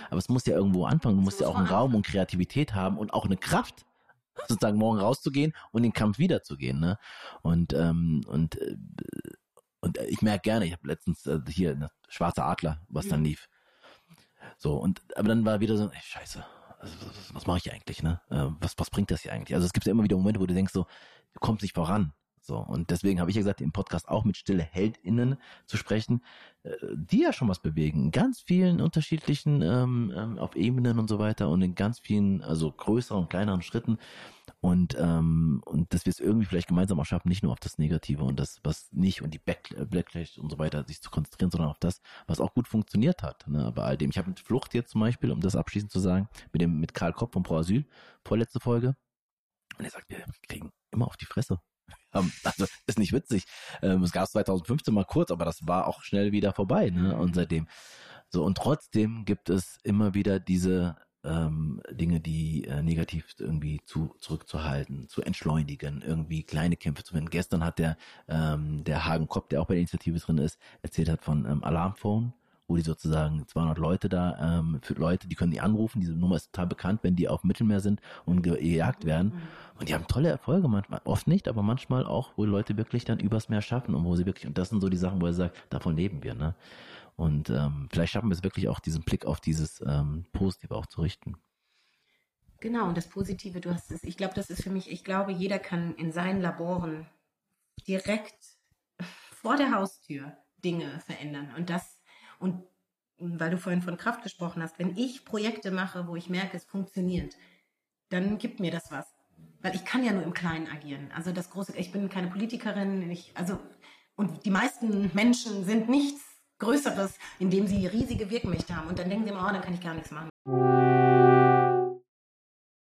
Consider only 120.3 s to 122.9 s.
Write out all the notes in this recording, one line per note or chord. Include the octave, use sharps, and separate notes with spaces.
C3 F#4 G4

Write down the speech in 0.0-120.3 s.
Aber es muss ja irgendwo anfangen. Du musst ja auch einen Raum und Kreativität haben und auch eine Kraft, sozusagen morgen rauszugehen und den Kampf wiederzugehen. Ne? Und, ähm, und, äh, und ich merke gerne, ich habe letztens äh, hier eine schwarze Adler, was dann mhm. lief. So, und aber dann war wieder so, ey, scheiße, also, was, was mache ich eigentlich, ne? Äh, was, was bringt das hier eigentlich? Also es gibt ja immer wieder Momente, wo du denkst so, du kommst nicht voran. So, und deswegen habe ich ja gesagt, im Podcast auch mit stille HeldInnen zu sprechen, äh, die ja schon was bewegen. In ganz vielen unterschiedlichen, ähm, ähm, auf Ebenen und so weiter und in ganz vielen, also größeren und kleineren Schritten und ähm, und dass wir es irgendwie vielleicht gemeinsam auch schaffen, nicht nur auf das Negative und das was nicht und die Back Backlash und so weiter sich zu konzentrieren, sondern auf das, was auch gut funktioniert hat. Ne, bei all dem. Ich habe mit Flucht jetzt zum Beispiel, um das abschließend zu sagen, mit dem mit Karl Kopp von Pro Asyl vorletzte Folge und er sagt, wir kriegen immer auf die Fresse. Also ist nicht witzig. Ähm, es gab 2015 mal kurz, aber das war auch schnell wieder vorbei. Ne? Und seitdem so und trotzdem gibt es immer wieder diese ähm, Dinge, die äh, negativ irgendwie zu zurückzuhalten, zu entschleunigen, irgendwie kleine Kämpfe zu finden. Gestern hat der ähm, der Hagen Kopp, der auch bei der Initiative drin ist, erzählt hat von ähm, Alarmphone wo die sozusagen 200 Leute da, ähm, für Leute, die können die anrufen, diese Nummer ist total bekannt, wenn die auf dem Mittelmeer sind und gejagt werden. Und die haben tolle Erfolge, manchmal, oft nicht, aber manchmal auch, wo Leute wirklich dann übers Meer schaffen und wo sie wirklich, und das sind so die Sachen, wo er sagt, davon leben wir, ne? Und ähm, vielleicht schaffen wir es wirklich auch, diesen Blick auf dieses ähm, Positive auch zu richten. Genau, und das Positive, du hast es, ich glaube, das ist für mich, ich glaube, jeder kann in seinen Laboren direkt vor der Haustür Dinge verändern. Und das, und weil du vorhin von Kraft gesprochen hast, wenn ich Projekte mache, wo ich merke, es funktioniert, dann gibt mir das was. Weil ich kann ja nur im Kleinen agieren. Also das große, ich bin keine Politikerin, ich, also, und die meisten Menschen sind nichts Größeres, indem sie riesige Wirkmächte haben. Und dann denken sie immer, oh, dann kann ich gar nichts machen.